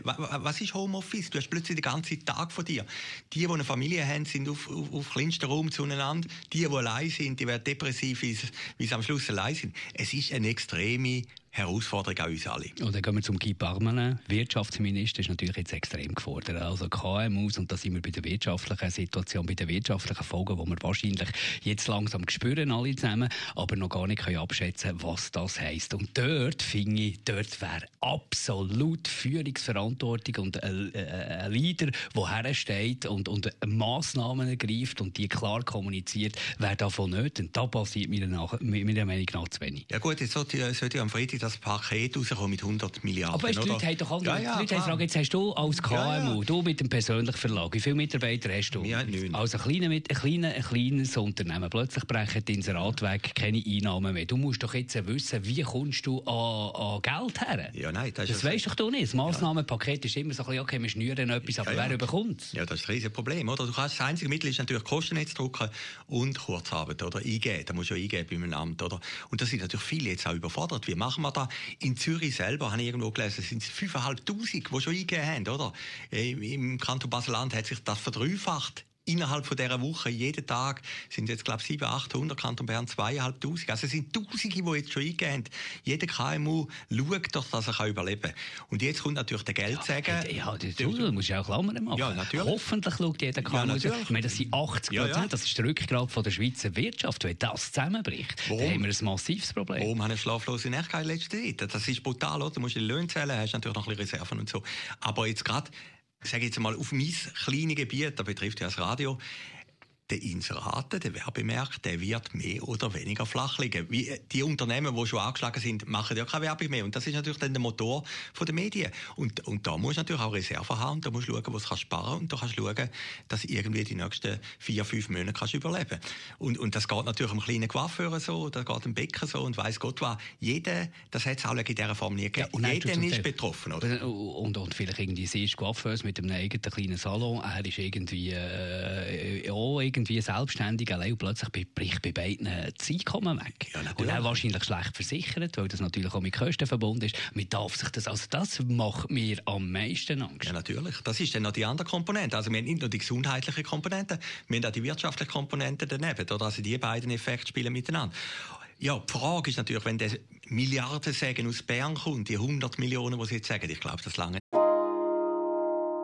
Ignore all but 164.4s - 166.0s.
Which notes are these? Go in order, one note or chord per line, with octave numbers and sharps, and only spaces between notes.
G#3 D#4 F4 G#4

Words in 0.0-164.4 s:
Was ist Homeoffice? Du hast plötzlich den ganzen Tag vor dir. Die, die eine Familie haben, sind auf, auf, auf kleinsten Raum zueinander. Die, die allein sind, die werden depressiv, wie sie am Schluss allein sind. Es ist eine extreme Herausforderung an uns alle. Und dann gehen wir zum Guy Parmelin. Wirtschaftsminister ist natürlich jetzt extrem gefordert. Also KMUs, und da sind wir bei der wirtschaftlichen Situation, bei den wirtschaftlichen Folgen, die wir wahrscheinlich jetzt langsam spüren, alle zusammen, aber noch gar nicht können abschätzen was das heisst. Und dort, finde ich, dort wäre absolut Führungsverantwortung und ein, ein Leader, der hersteht und, und Massnahmen ergreift und die klar kommuniziert, wäre davon nötig. Und da passiert meiner, meiner Meinung nach zu wenig. Ja gut, jetzt sollte, sollte am Freitag das Paket rauskommen mit 100 Milliarden. Aber weißt, die Leute haben doch alle, ja, ja, die Leute fragen, jetzt hast du als KMU, ja, ja. du mit dem persönlichen Verlag, wie viele Mitarbeiter hast du? Ja, neun. Also ein, kleiner, ein, kleiner, ein kleines Unternehmen, plötzlich brechen die Inserat weg, keine Einnahmen mehr. Du musst doch jetzt wissen, wie kommst du an, an Geld her? Ja, nein, das, das weißt doch du nicht. Das Massnahmenpaket ist immer so ein bisschen, okay, wir schnüren etwas, aber wer bekommt Ja, das ist ein riesiges Problem, oder? Du kannst, das einzige Mittel ist natürlich Kostennetz drucken und Kurzarbeit, oder? Eingeben, da musst du ja eingeben bei einem Amt, oder? Und das sind natürlich viele jetzt auch überfordert. Wie machen wir da? In Zürich selber, habe ich irgendwo gelesen, sind es 5'500, die schon eingegeben haben, oder? Im Kanton Basel-Land hat sich das verdreifacht innerhalb von dieser Woche, jeden Tag, sind jetzt, glaube ich, 700, 800, Kanton Bern 2'500. Also es sind Tausende, die jetzt schon eingegeben haben. Jeder KMU schaut doch, dass er überleben kann. Und jetzt kommt natürlich der Geldsäger. Ja, ja das, du, musst ja auch Klammern machen. Ja, natürlich. Hoffentlich schaut jeder KMU. Ja, natürlich. Ich meine, das sind 80 Prozent. Ja, ja. Das ist der Rückgrat von der Schweizer Wirtschaft. Wenn das zusammenbricht, Warum? dann haben wir ein massives Problem. Warum haben wir schlaflose Nächte in letzter Zeit? Das ist brutal, oder? Du musst die Löhne zählen, hast natürlich noch ein bisschen Reserven und so. Aber jetzt gerade sage jetzt mal, auf mein kleines Gebiet, das betrifft ja das Radio, der Inseraten, der Werbemarkt, der wird mehr oder weniger flach liegen. Wie äh, die Unternehmen, die schon angeschlagen sind, machen ja keine Werbung mehr. Und das ist natürlich dann der Motor der Medien. Und, und da musst du natürlich auch Reserven haben. Da musst du schauen, was du sparen kannst. Und da kannst du schauen, dass du irgendwie die nächsten vier, fünf Monate kannst überleben und, und das geht natürlich am kleinen Coiffeur so, das geht am Bäcker so und weiß Gott was. Jeder, das hat es auch in dieser Form nie gegeben. Ja, Jeder ist betroffen. Oder? Und, und vielleicht irgendwie siehst Coiffeurs mit einem eigenen kleinen Salon, er ist irgendwie äh, auch irgendwie selbstständig allein und plötzlich bricht bei beiden das Einkommen weg. Ja, und er wahrscheinlich schlecht versichert, weil das natürlich auch mit Kosten verbunden ist. Man darf sich das, also das macht mir am meisten Angst. Ja, natürlich. Das ist dann noch die andere Komponente. Also wir haben nicht nur die gesundheitliche Komponente, wir haben auch die wirtschaftliche Komponente daneben. Oder? Also die beiden Effekte spielen miteinander. Ja, die Frage ist natürlich, wenn der Milliardensägen aus Bern kommt, die 100 Millionen, die Sie jetzt sagen, ich glaube, das lange